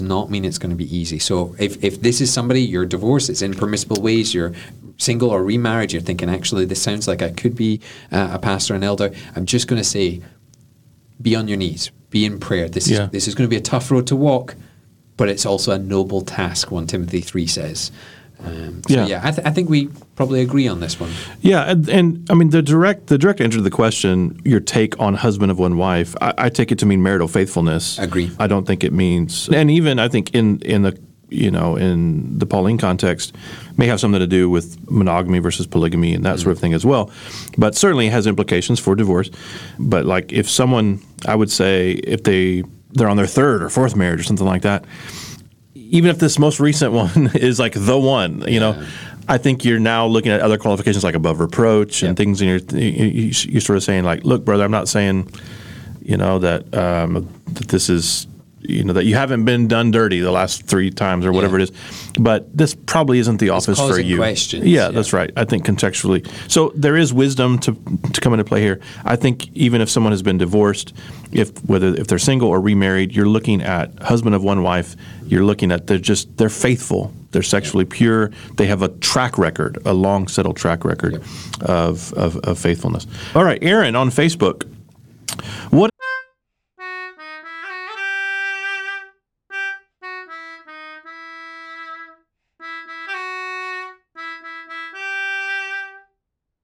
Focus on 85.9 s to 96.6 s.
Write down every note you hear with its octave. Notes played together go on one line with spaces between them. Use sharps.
C5
F#4
D#4
E4
G4
F#4
A4
G4
G4
F#4
E4
D#4
E4
E4
E4
G4
F#4
E4
E4
E4
G4